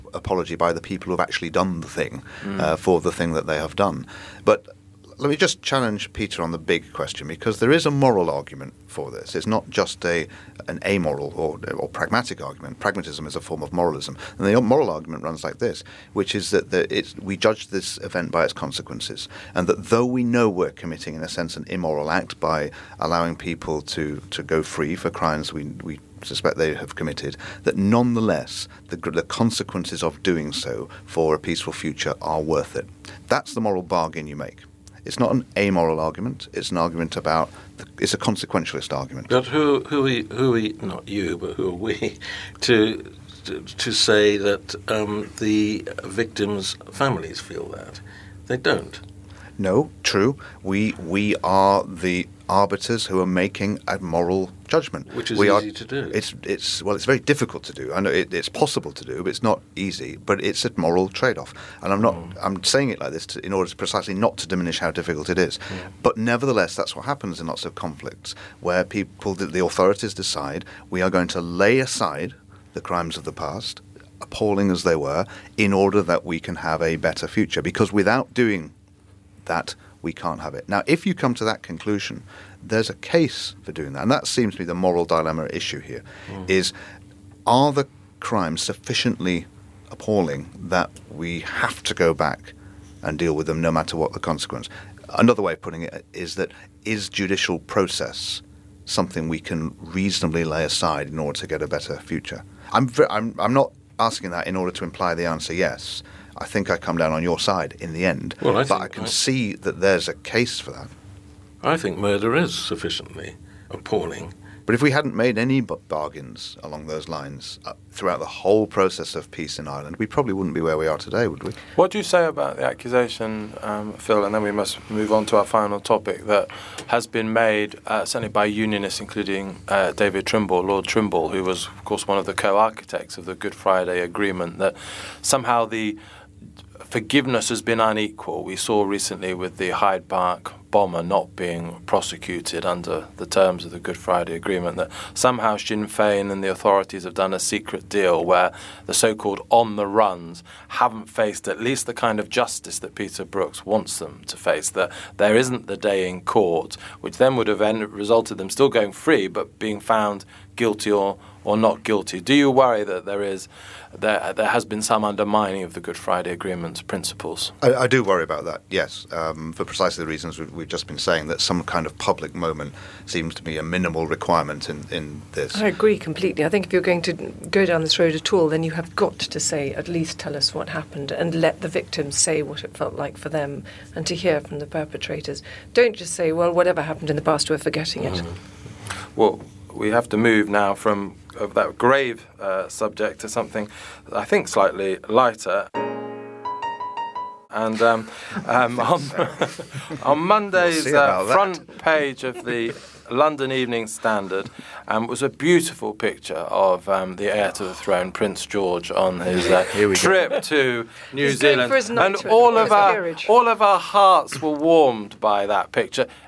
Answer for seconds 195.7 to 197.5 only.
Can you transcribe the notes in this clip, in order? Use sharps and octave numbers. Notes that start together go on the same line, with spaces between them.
A#2 G#3 C#4 A#5
B5
A#5
B5
A#5
B5